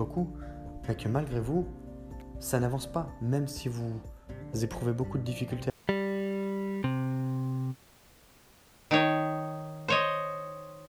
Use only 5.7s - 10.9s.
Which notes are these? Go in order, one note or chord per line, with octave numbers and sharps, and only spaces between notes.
G3
C3
D#3 D#4 C#5
C5 C#5 D#5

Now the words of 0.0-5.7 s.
beaucoup, mais que malgré vous, ça n'avance pas, même si vous éprouvez beaucoup de difficultés